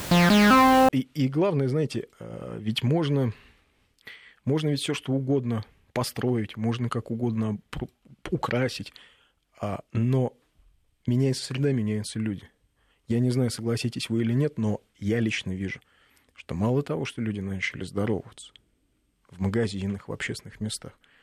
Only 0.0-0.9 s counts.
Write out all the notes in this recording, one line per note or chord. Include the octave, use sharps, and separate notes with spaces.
F3
G#3
C4